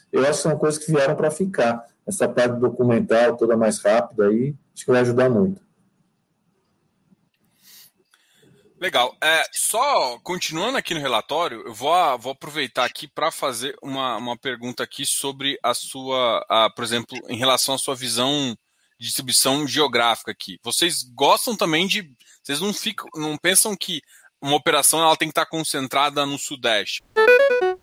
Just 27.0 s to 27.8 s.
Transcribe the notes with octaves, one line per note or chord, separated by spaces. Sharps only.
A4
B4
C#5
B4
F#4